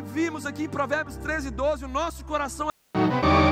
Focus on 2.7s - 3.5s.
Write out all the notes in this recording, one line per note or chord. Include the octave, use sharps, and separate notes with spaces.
A2 D#3 F#3
C3 B3
E2 D3 G3 D#4 C#5 D6